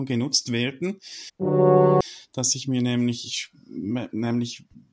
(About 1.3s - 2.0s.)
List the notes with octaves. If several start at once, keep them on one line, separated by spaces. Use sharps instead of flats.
G2 D3 F#3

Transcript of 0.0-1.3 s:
genutzt werden,